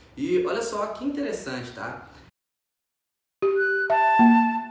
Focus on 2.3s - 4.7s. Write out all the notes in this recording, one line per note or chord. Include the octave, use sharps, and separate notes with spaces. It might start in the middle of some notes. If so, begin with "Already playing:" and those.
G4
F#6
E5 A5
A#3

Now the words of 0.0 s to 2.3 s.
E olha só que interessante, tá?